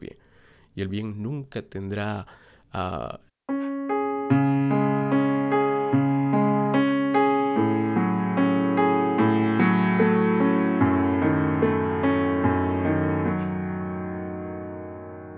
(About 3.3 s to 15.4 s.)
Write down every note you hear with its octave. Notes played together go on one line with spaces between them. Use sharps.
C#4
G#4
C#3
G#3
C#4
G#4
C#3
G#3
C#4
G#4
A2
F#3
C#4
G#4
A2
F#3
A3
C#4
F#2
D#3
A3
C#4
F#2
D#3
F#3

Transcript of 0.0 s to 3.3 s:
bien, y el bien nunca tendrá ah,